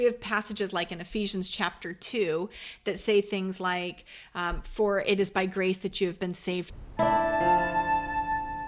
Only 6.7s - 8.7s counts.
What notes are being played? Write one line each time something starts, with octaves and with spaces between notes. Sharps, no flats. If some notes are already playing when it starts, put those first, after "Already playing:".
D4 E4 A5
F3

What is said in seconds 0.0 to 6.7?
We have passages like in Ephesians chapter 2 that say things like, um, For it is by grace that you have been saved